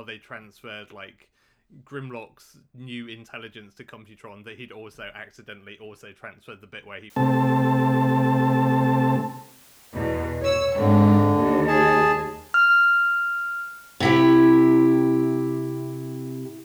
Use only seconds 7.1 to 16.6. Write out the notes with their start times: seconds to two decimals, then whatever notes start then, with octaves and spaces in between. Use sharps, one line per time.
7.16 C3 A3 C4 A5
9.95 E2 B2
10.40 C#5 E6
10.76 G#1 G#2 D3
11.35 D#2
11.68 G#4 A5
12.54 F6
14.00 C3 E4 G4